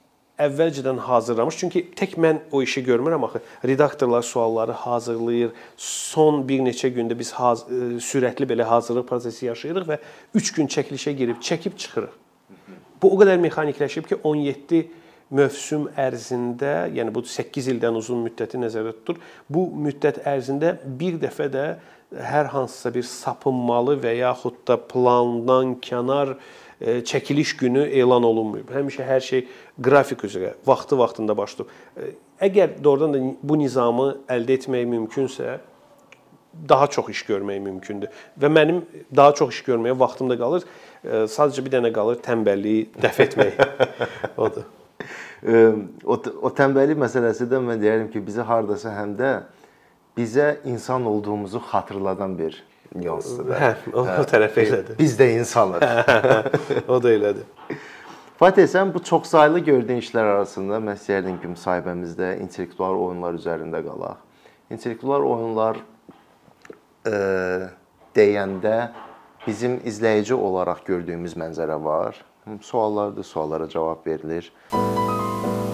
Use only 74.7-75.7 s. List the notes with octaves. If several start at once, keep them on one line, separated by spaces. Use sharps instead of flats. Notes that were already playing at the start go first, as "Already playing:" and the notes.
A2 G3 B3 B5
B5
D#6
C6
A2 G3 B3